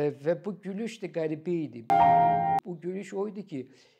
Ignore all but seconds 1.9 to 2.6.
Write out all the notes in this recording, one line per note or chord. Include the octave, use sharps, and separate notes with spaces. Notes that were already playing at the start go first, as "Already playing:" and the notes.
Already playing: F5 G5
A#5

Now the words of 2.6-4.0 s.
Bu gülüş o idi ki,